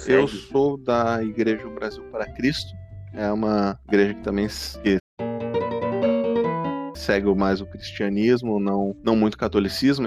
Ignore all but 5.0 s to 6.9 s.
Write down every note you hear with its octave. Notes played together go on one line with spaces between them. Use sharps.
A#2 G#4
A#2
A#4
A#2 B4
A#4
A#2 B4
G4
A#3 C#5
A#3
A#4
E3 B4
C#4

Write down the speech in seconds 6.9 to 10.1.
segue mais o cristianismo, não, não muito catolicismo.